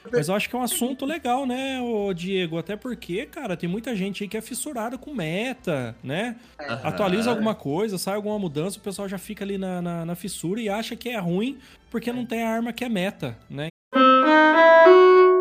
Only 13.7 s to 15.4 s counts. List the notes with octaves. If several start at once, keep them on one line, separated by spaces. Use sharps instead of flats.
C4
D#4
E4
F#4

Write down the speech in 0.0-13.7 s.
Mas eu acho que é um assunto legal, né, ô Diego? Até porque, cara, tem muita gente aí que é fissurada com meta, né? Uhum. Atualiza alguma coisa, sai alguma mudança, o pessoal já fica ali na, na, na fissura e acha que é ruim porque não tem a arma que é meta, né?